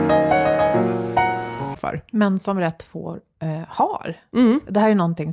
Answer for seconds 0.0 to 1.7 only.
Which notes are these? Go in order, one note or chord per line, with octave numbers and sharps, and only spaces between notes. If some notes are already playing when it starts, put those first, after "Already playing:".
Already playing: F#2 D#3 A#3
D#5 G#5
C#5 F#5
D#5
D#5 G#5
A#2 F#3 A#3
F#5 A#5
C#3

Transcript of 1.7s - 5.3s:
för. Men som rätt får eh, har. Mm. Det här är någonting